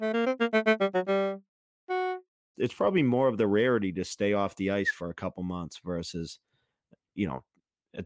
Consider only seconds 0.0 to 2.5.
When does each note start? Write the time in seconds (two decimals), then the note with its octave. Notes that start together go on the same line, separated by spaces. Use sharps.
0.01 A3
0.14 A#3
0.26 C4
0.40 A#3
0.54 A3
0.67 A3
0.81 G3
0.94 F#3
1.08 G3
1.90 F#4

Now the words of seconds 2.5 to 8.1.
It's probably more of the rarity to stay off the ice for a couple months versus, you know, at